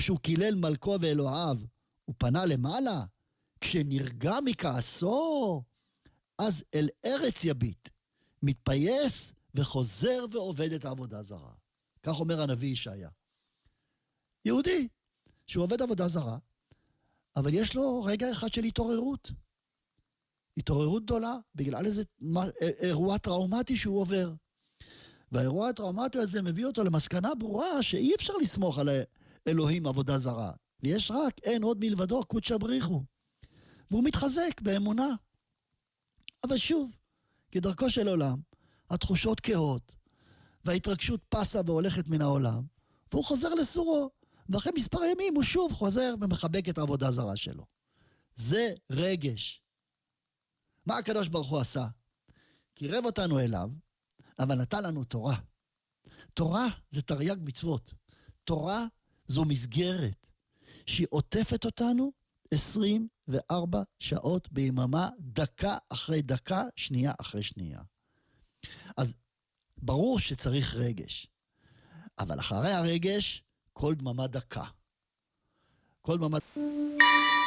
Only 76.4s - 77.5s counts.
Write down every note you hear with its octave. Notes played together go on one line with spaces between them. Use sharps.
D4
B5 D6 A#6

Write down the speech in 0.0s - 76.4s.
שהוא קילל מלכו ואלוהיו, הוא פנה למעלה, כשנרגע מכעסו, אז אל ארץ יביט, מתפייס וחוזר ועובד את העבודה זרה. כך אומר הנביא ישעיה. יהודי, שהוא עובד עבודה זרה, אבל יש לו רגע אחד של התעוררות. התעוררות גדולה בגלל איזה אירוע טראומטי שהוא עובר. והאירוע הטראומטי הזה מביא אותו למסקנה ברורה שאי אפשר לסמוך על אלוהים עבודה זרה. ויש רק, אין עוד מלבדו, קודשא בריחו. והוא מתחזק באמונה. אבל שוב, כדרכו של עולם, התחושות כהות, וההתרגשות פסה והולכת מן העולם, והוא חוזר לסורו. ואחרי מספר ימים הוא שוב חוזר ומחבק את העבודה הזרה שלו. זה רגש. מה הקדוש ברוך הוא עשה? קירב אותנו אליו, אבל נתן לנו תורה. תורה זה תרי"ג מצוות. תורה זו מסגרת שהיא עוטפת אותנו 24 שעות ביממה, דקה אחרי דקה, שנייה אחרי שנייה. אז ברור שצריך רגש, אבל אחרי הרגש כל דממה דקה. כל דממה